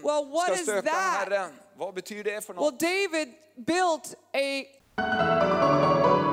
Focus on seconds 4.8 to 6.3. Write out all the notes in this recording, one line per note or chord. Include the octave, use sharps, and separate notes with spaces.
A3 F#5 F#6
F#6
E2 E5 E6
F#3 D5 D6
D6
D3 C#5 C#6
D6
E2 C#5 C#6
F#3 B4 B5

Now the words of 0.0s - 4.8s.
Well, what ska is söka that? Herren. Vad betyder det för Well, något? David built a